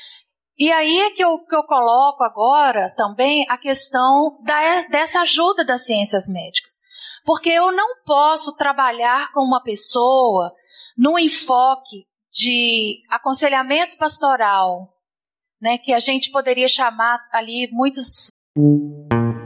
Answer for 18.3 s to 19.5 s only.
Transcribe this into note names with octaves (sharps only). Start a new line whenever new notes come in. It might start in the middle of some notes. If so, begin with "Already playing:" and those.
D3
A#2